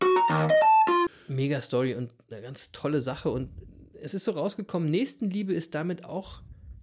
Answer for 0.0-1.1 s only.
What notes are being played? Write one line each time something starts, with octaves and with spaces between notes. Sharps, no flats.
F#4
A#5
D#2
D#5
A5
F4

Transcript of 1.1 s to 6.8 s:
Mega Story und eine ganz tolle Sache. Und es ist so rausgekommen, Nächstenliebe ist damit auch